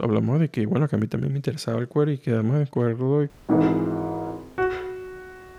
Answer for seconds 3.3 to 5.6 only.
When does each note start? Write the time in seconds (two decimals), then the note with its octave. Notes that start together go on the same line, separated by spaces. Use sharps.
3.49 G#1 G#2 E3 G#3
4.58 F#4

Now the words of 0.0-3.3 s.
hablamos de que, bueno, que a mí también me interesaba el cuero y quedamos de acuerdo de